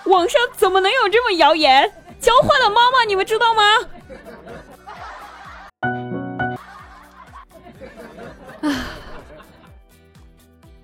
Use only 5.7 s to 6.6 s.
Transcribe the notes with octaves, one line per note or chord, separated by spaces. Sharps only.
B2 F#5 F#6
F#3 C#4
B2 F#5 F#6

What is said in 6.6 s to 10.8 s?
啊！